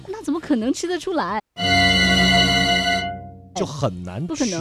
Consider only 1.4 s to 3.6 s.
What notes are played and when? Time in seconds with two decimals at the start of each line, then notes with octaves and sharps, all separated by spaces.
1.60 C2 F#2 F5 F#6 B6 C7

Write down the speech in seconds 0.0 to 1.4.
那怎么可能吃得出来？